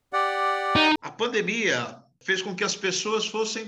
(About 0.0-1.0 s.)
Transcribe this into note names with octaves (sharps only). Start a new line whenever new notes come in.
G4 D5 F#5
D#4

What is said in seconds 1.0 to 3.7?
A pandemia fez com que as pessoas fossem